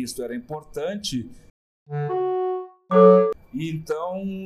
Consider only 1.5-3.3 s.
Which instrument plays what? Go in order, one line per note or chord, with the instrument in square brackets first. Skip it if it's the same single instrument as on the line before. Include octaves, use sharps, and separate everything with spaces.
[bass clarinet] D3
F#4
[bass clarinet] F#3 [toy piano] A4 C5 D6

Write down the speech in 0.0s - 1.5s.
isso era importante,